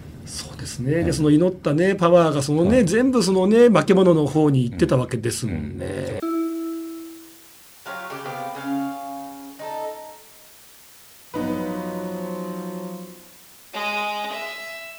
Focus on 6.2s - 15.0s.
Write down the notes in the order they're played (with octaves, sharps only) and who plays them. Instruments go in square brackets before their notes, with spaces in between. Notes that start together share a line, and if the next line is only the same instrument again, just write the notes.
[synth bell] E4
[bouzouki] F#3 F4 G4 C#5
C#3 G4
C3 B3 F5 G5
C#3 C#4 F5
D#4 F4 A4
[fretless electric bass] A1 G2 [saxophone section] F3 F#3 [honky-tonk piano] B3 D#4 B4
[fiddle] G#3
E5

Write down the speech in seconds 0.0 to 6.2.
そうですね、でその祈ったねパワーがそのね、全部そのね化け物の方に行ってたわけですもんだかね。